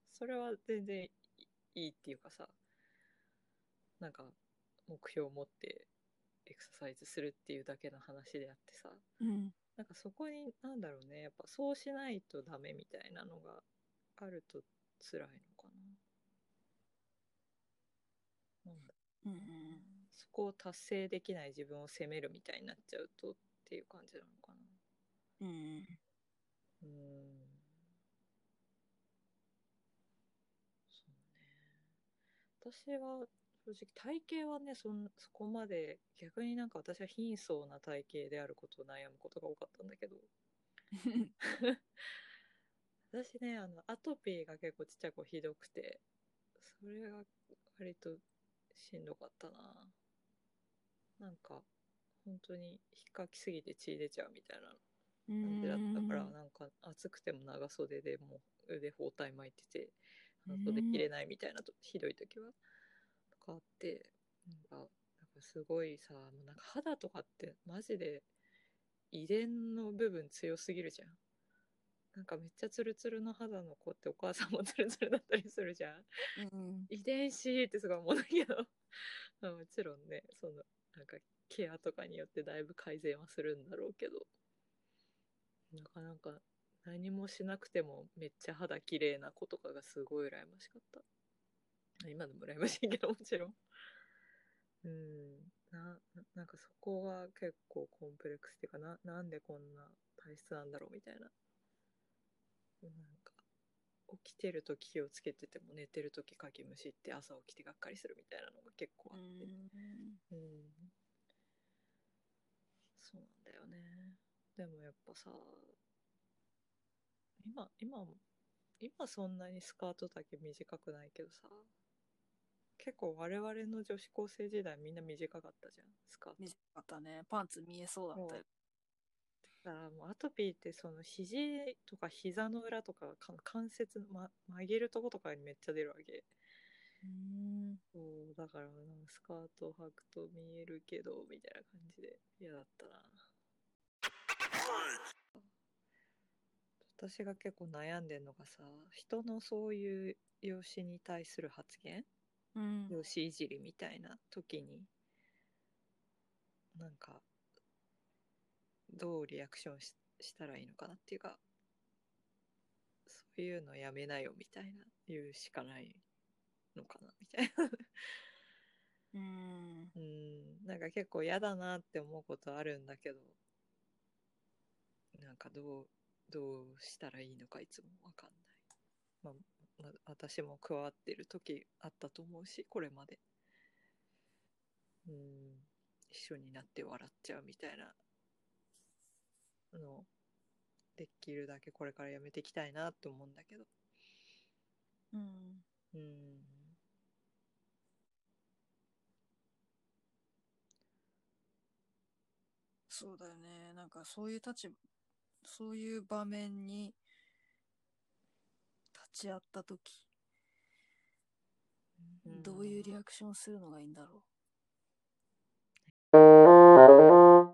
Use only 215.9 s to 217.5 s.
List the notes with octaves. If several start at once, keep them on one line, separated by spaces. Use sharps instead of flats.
D#3
F3
C3
C#3
D#3
F3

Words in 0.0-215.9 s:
それは全然いいいっていうかさ。なんか目標を持ってエクササイズするっていうだけの話であってさ。うん。なんかそこになんだろうね。やっぱそうしないとダメみたいなのがあると辛いのかな。なんだうんうんそこを達成できない自分を責めるみたいになっちゃうとっていう感じなのかな。うんうん。そうね。私は正直体型はねそんそこまで逆になんか私は貧相な体型であることを悩むことが多かったんだけど私ねあのアトピーが結構ちっちゃい子ひどくてそれが割としんどかったな。なんか本当に引っかきすぎて血出ちゃうみたいな感じだったからなんか暑くても長袖でもう腕包帯巻いてて半袖着れないみたいなとひどい時は。とかあってなんかなんかすごいさもうなんか肌とかってマジで遺伝の部分強すぎるじゃんなんかめっちゃツルツルの肌の子ってお母さんもツルツルだったりするじゃん。うん遺伝子ってすごい思うんだけど。まあもちろんねそのなんかケアとかによってだいぶ改善はするんだろうけど。なかなか何もしなくてもめっちゃ肌綺麗な子とかがすごい羨ましかった。今でも羨ましいけどもちろん。うん。なななんかそこが結構コンプレックスっていうかななんでこんな体質なんだろうみたいななんか起きてる時気をつけてても寝てる時かきむしって朝起きてがっかりするみたいなのが結構あうって。ん。うん。そうなんだよね。でもやっぱさ今今も今そんなにスカート丈短くないけどさ結構我々の女子高生時代みんな短かったじゃんスカート。短かったね。パンツ見えそうだったよ。だからもうアトピーってその肘とか膝の裏とかか関節、ま、曲げるとことかにめっちゃ出るわけうん。そうだからスカートを履くと見えるけどみたいな感じで嫌だったな私が結構悩んでんのがさ人のそういう容姿に対する発言うん。容姿いじりみたいな時になんかどうリアクションししたらいいのかなっていうかそういうのやめなよみたいな言うしかないのかなみたいな。うん。うん。なんか結構嫌だなって思うことあるんだけどなんかどうどうしたらいいのかいつも分かんない、まあまあ、私も加わってる時あったと思うしこれまで。うん。一緒になって笑っちゃうみたいなのをできるだけこれからやめていきたいなって思うんだけどうん。うんそうだよね。なんかそういう立場、そういう場面に立ち会ったとき、どういうリアクションするのがいいんだろう。